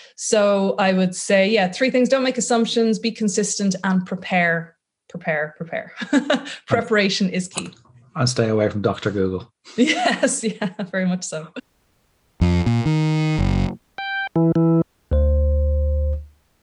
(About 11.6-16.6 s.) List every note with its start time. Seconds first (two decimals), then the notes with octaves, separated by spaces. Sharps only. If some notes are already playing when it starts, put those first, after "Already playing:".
12.41 F2
12.66 A#2
12.86 D#3
13.39 F#1
13.98 G5
14.36 E3
14.55 E3
15.12 D2 C5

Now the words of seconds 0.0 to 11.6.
So I would say, yeah, three things don't make assumptions, be consistent, and prepare prepare, prepare. Preparation is key. And stay away from Dr. Google. Yes, yeah, very much so.